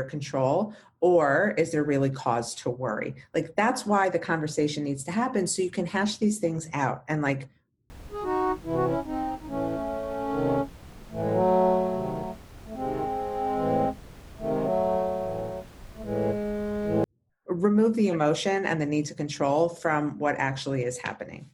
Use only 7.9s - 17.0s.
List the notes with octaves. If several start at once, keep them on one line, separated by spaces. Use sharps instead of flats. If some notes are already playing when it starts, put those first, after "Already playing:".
G#4
D#4 F#4
C3 E3 E4
F#4
C#4 E4
C4 D#4
D#4
A2 E3 A3 C#4
C3 D#3
A2 E3 A3
G#3
F#3 A3
C3 D#3
A3
C3 D#3 G#3 C4
A2 E3
C3 D#3 A3
G#3
F#3 A3
A2 E3
A3
A2 E3 G#3
A2 E3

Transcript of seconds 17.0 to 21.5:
remove the emotion and the need to control from what actually is happening.